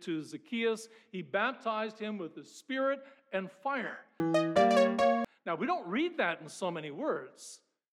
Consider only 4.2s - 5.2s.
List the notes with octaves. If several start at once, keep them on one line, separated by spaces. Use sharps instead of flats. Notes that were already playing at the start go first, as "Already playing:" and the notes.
Already playing: E3
D#5
G3 A#3 D5
D5
C#5
A#3 C#5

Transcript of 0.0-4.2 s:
to Zacchaeus. He baptized him with the Spirit and fire.